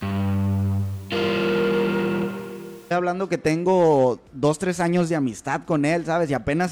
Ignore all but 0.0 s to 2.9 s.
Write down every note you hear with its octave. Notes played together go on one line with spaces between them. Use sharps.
G2
E3 G3 F4 A#4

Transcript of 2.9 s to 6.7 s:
hablando que tengo dos, tres años de amistad con él, ¿sabes? Y apenas